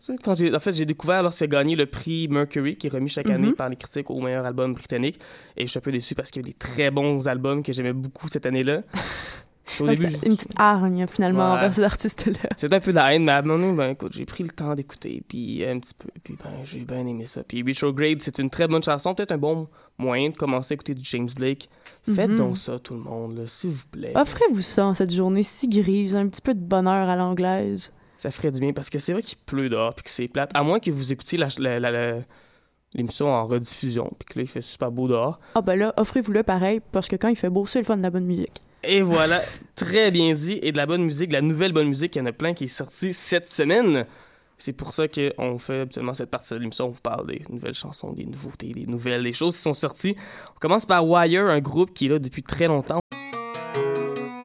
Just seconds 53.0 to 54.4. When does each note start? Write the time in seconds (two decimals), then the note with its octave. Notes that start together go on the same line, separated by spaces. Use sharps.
53.12 C#4
53.33 A#3
53.54 E3
53.74 C#3
53.95 B3
54.16 B3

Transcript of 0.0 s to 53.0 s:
Quand j'ai, en fait, j'ai découvert lorsqu'il a gagné le prix Mercury, qui est remis chaque année Mhm. par les critiques au meilleur album britannique. Et je suis un peu déçu parce qu'il y avait des très bons albums que j'aimais beaucoup cette année-là. Au début, une petite hargne finalement Ouais. envers ces artistes-là. c'était un peu de la haine, mais à un moment donné, ben, écoute, j'ai pris le temps d'écouter, puis un petit peu, puis ben, j'ai bien aimé ça. Puis Retrograde, c'est une très bonne chanson, peut-être un bon moyen de commencer à écouter du James Blake. Faites Mhm. donc ça, tout le monde, s'il vous plaît. Offrez-vous ça en cette journée si grise, un petit peu de bonheur à l'anglaise. Ça ferait du bien parce que c'est vrai qu'il pleut dehors puis que c'est plate. À moins que vous écoutiez la- la- la- la- l'émission en rediffusion puis que là il fait super beau dehors. Ah ben là, offrez-vous-le pareil, parce que quand il fait beau, c'est le fun de la bonne musique. Et voilà, très bien dit. Et de la bonne musique, de la nouvelle bonne musique, il y en a plein qui est sortie cette semaine. C'est pour ça qu'on fait absolument cette partie de l'émission. On vous parle des nouvelles chansons, des nouveautés, des nouvelles, des choses qui sont sorties. On commence par Wire, un groupe qui est là depuis très longtemps.